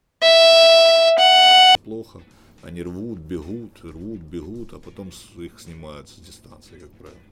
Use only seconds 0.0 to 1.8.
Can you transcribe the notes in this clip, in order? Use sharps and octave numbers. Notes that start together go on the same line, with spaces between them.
E5
F#5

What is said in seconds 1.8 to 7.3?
плохо. Они рвут, бегут, рвут, бегут, а потом их снимают с дистанции, как правило.